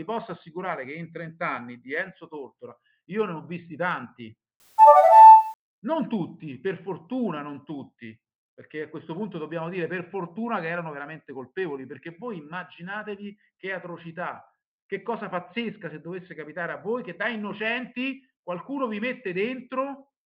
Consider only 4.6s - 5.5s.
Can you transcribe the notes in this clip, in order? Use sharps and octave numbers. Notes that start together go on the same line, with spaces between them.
A5
D5
F#5
E5
A5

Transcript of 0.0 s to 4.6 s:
posso assicurare che in 30 anni di Enzo Tortora io ne ho visti tanti,